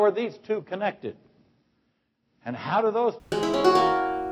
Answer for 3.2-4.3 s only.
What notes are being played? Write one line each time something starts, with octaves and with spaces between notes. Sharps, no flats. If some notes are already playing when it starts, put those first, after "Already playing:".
G#3
E4
C#4
F#4
A#3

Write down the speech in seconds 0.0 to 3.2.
are these two connected? And how do those